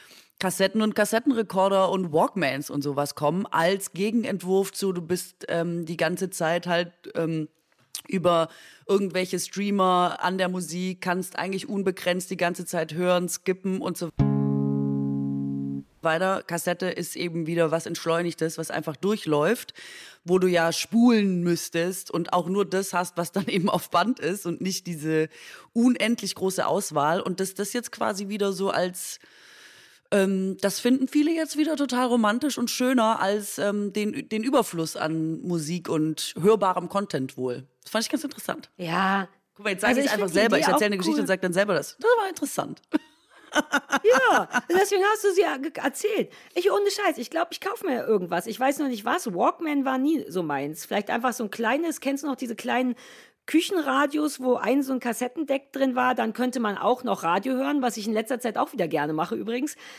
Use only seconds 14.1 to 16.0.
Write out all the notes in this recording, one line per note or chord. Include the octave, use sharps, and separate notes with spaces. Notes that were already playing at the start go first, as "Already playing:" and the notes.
C#3 G#3